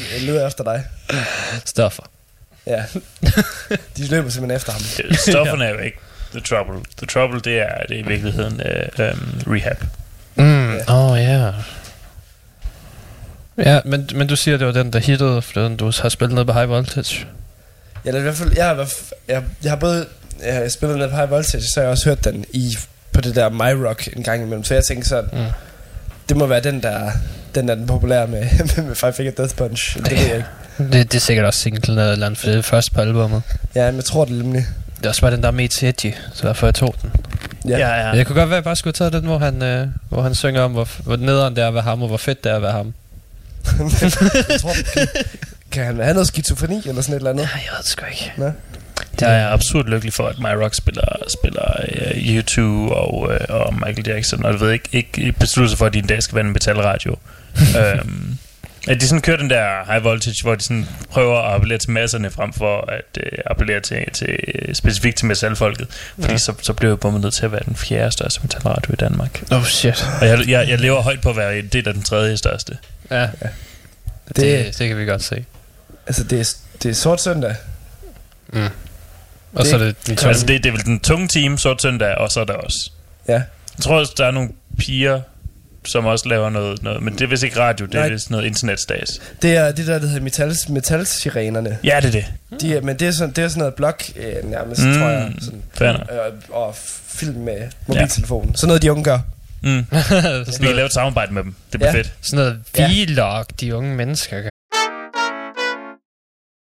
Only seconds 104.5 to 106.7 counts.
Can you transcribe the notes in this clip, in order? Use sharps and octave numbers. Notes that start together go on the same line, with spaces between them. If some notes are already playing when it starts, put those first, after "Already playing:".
A#3 D#4 G4 A4
A3 C#4 E4 A#4
A3 C#4 F4 B4